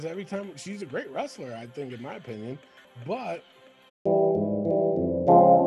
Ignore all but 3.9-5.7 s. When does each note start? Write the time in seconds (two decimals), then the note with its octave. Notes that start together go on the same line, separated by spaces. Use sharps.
4.05 E3 G3
4.35 G#2
4.65 E3
4.71 G3
4.96 F2
5.27 C#3 F3 G#3 C4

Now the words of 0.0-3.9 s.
every time she's a great wrestler, I think, in my opinion, but